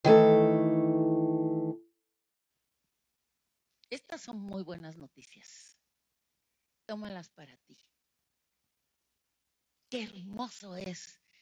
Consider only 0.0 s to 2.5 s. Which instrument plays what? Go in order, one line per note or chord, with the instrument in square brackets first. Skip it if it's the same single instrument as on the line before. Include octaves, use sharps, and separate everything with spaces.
[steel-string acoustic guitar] D#3 E3 A3 A4